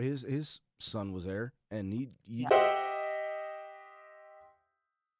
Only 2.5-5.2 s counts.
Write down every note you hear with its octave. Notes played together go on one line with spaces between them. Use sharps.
G4 C5 D#5 E5 F#5 G5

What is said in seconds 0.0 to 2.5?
His his son was there, and he you Yeah.